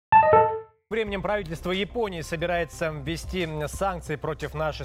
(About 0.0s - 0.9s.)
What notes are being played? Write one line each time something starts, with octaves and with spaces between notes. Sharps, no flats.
A5
D#5
A4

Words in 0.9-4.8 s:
временем правительство Японии собирается ввести санкции против нашей